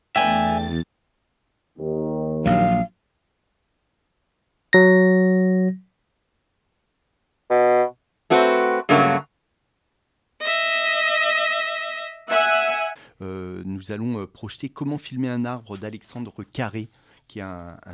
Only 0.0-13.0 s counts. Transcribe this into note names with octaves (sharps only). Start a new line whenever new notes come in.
E2 A3 B3 D4 E5 G5 G#5 A6
D#2 D#3
A#1 F#3 F5
F#3 A#6
B2
A3 C4 F#4 B4 C5
G2 C#3 F#3 A3 A#3 F#4
D#5 E5
E5 F#5 G#5